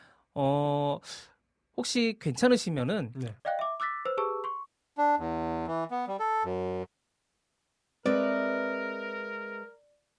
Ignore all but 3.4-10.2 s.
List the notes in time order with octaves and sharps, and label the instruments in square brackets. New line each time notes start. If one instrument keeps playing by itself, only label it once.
[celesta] D5 D#5 F5 G5 F#6
E5 D6
D6 E6 F#6 A6 B6
B4 C5 E6
G4 G#4 B4 A5 C#6 E6
C6 C#6
[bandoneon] D4
E2
E3
B3
G3
A4
F#2
[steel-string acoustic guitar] G#3 B4 E5 [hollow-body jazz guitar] C4 [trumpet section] A#4 [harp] D5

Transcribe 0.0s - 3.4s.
어 혹시 괜찮으시면은 네.